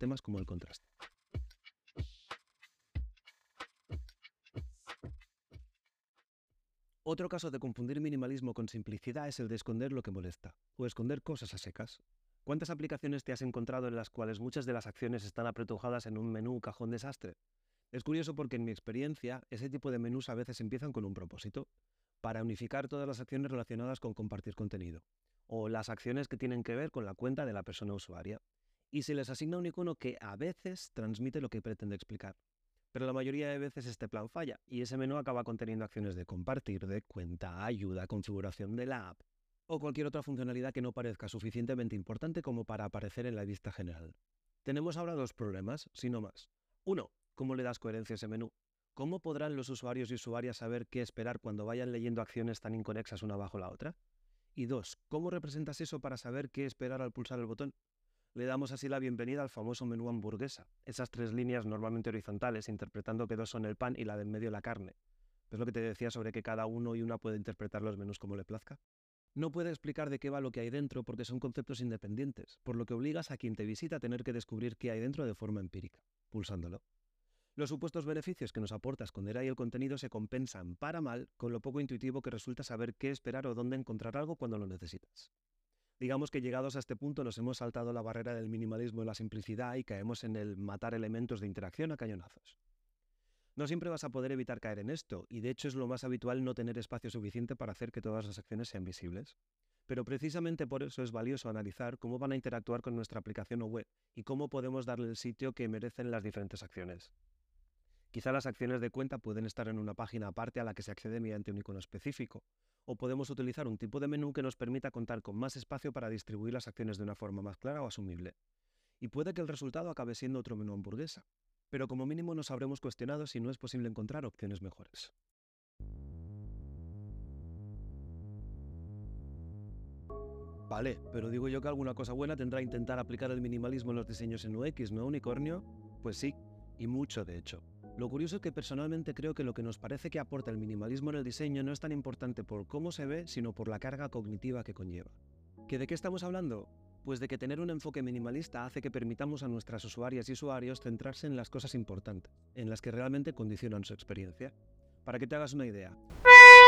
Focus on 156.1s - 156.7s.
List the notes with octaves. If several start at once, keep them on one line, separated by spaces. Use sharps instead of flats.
B4